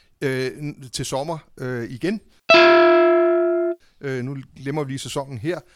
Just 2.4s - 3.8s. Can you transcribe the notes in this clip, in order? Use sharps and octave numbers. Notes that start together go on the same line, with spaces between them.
F4 E5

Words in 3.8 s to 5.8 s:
Øh, nu glemmer vi lige sæsonen her.